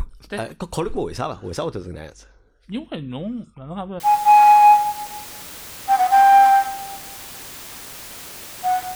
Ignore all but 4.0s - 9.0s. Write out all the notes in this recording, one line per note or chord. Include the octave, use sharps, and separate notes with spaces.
G#5
G#5
G5
F#5
G5
F#5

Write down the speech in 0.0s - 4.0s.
对，考考虑过为啥伐？为啥会得是那样子？因为侬哪能讲法？